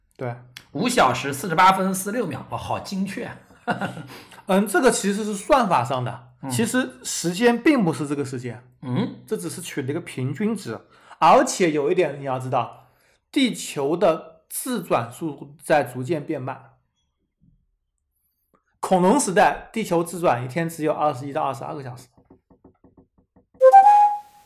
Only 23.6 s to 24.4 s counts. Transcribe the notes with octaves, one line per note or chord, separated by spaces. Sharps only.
C5
G5
G#5